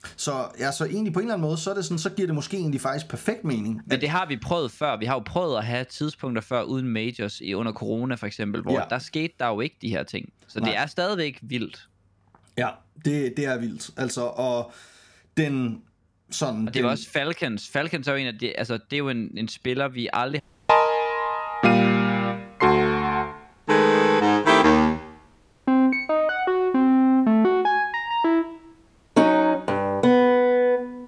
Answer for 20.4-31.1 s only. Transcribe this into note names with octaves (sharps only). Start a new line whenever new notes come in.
A#4 D#5 G#5 A5 B5 C6
A#2 G3 F5 D#7
D2 F#4 A4 C6 C7
D#3 G#3 A3 A4 B4
G#2
D#3 A3 C4 E4 G4
D#2
C4
C#7
D#4
F#5
F#4
C4
A3
F#4
G#5
A#5
A#5
E4
F#3 C#4 D#4
G2
B3